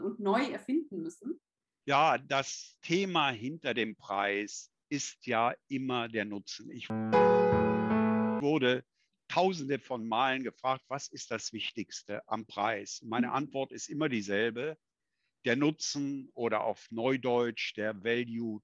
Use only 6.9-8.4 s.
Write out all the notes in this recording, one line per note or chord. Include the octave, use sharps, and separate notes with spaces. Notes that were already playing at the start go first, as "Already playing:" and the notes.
Already playing: A2
F#3 G#4 B4
A2
A3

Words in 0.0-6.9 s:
und neu erfinden müssen? Ja, das Thema hinter dem Preis ist ja immer der Nutzen. Ich